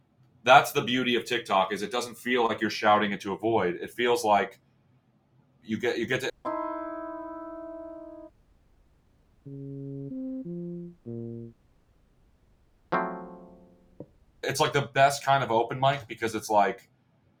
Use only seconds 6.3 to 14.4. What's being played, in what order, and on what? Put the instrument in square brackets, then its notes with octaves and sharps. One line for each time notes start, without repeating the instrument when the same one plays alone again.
[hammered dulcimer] D#4 E4 C6
[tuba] C#3
C4
F3
A#2
[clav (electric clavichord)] F3 F#3 A3 C4 E4